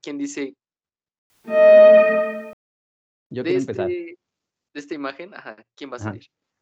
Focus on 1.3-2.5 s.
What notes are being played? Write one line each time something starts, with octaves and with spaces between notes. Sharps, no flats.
A3 D#5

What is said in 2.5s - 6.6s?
Yo quiero este- empezar. de esta imagen? Ajá, ¿quién va a Ajá. salir?